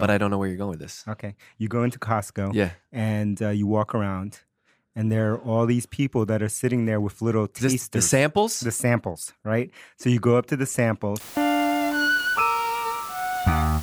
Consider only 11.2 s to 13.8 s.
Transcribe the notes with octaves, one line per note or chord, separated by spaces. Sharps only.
D4 F5
F#6
A#4 D6 E6 D#7
F#5
D#2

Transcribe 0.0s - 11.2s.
But I don't know where you're going with this. Okay. You go into Costco. Yeah. And uh, you walk around, and there are all these people that are sitting there with little tasters. the samples? The samples, right? So you go up to the samples.